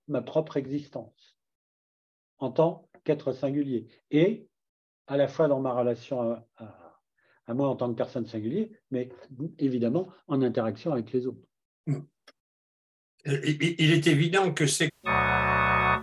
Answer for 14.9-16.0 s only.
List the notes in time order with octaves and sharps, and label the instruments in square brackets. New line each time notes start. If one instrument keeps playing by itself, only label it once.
[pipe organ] D2 B2 F#3 A5 C#6 D#6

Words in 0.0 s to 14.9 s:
ma propre existence en tant qu'être singulier et à la fois dans ma relation à, moi en tant que personne singulière, mais évidemment en interaction avec les autres. Il il est évident que c'est